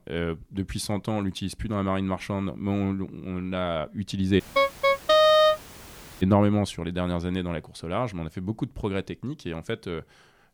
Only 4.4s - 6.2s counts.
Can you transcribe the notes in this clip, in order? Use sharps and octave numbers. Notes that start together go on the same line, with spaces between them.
C#5
C#5
D#5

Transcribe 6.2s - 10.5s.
énormément sur les dernières années dans la course au large. Mais on a fait beaucoup de progrès techniques et en fait,